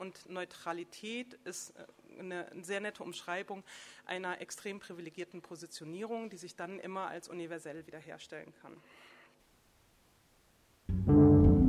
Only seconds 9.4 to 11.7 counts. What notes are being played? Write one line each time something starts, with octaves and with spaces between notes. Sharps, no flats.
F#2
C#2 D3
F3 C4